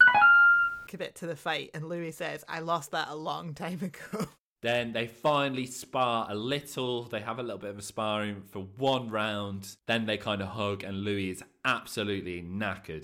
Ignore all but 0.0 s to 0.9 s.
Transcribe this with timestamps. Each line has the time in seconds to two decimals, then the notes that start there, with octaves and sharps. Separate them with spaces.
0.01 F#6
0.08 B5
0.15 G#5
0.22 F6